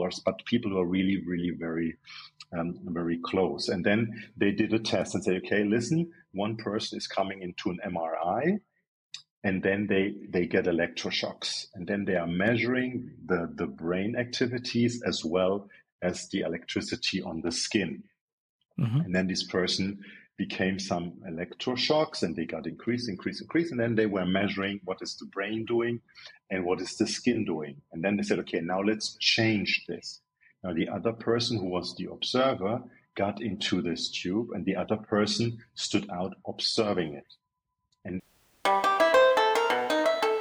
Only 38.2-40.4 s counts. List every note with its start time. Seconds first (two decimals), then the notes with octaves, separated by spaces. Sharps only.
38.65 G3
38.84 G4
39.00 E4
39.14 C5
39.37 A4
39.55 A#4
39.70 B2
39.90 D#4
40.06 E5
40.22 A4